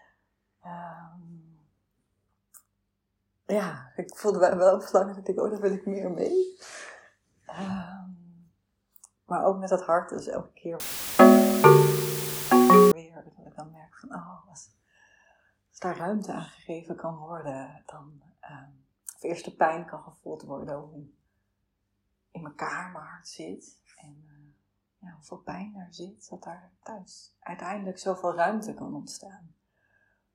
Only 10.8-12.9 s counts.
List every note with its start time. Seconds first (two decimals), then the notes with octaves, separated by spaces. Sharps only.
11.19 G#3 B3 F#4 C#5 E5
11.64 D3 F#4 G4 A#4
12.51 B3 F#4
12.70 F#3 G#4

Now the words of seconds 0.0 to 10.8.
Mm. Um, ja, ik voelde wel verlangen dat ik, oh, daar wil ik meer mee. Um, maar ook met dat hart, dus elke keer